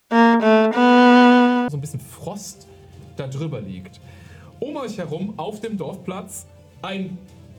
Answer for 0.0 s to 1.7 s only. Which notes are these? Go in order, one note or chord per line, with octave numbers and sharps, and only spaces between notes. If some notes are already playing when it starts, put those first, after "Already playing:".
A#3
A3
B3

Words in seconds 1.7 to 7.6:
so ein bisschen Frost da drüber liegt. Um euch herum auf dem Dorfplatz ein